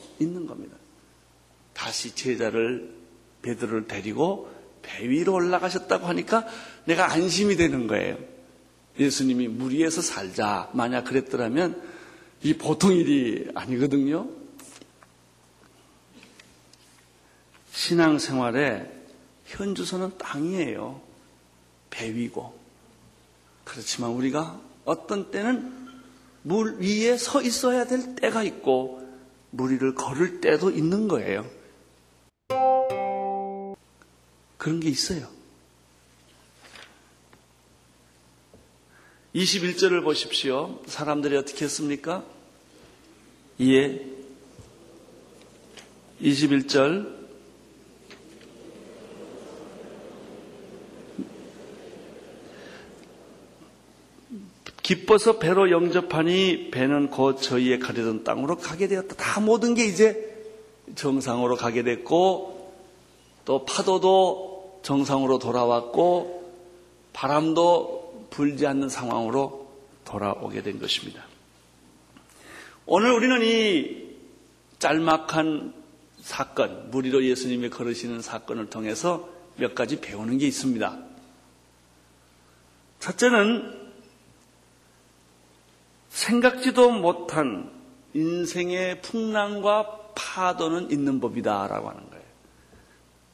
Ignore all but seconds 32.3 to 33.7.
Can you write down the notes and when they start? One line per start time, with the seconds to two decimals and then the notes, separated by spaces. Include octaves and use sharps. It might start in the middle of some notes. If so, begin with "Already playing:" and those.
32.50 C4
32.90 G3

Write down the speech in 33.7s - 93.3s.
그런 게 있어요. 21절을 보십시오. 사람들이 어떻게 했습니까? 이에 21절 기뻐서 배로 영접하니 배는 곧 저희의 가려던 땅으로 가게 되었다. 다 모든 게 이제 정상으로 가게 됐고 또 파도도 정상으로 돌아왔고 바람도 불지 않는 상황으로 돌아오게 된 것입니다. 오늘 우리는 이 짤막한 사건, 무리로 예수님이 걸으시는 사건을 통해서 몇 가지 배우는 게 있습니다. 첫째는 생각지도 못한 인생의 풍랑과 파도는 있는 법이다라고 하는 거예요.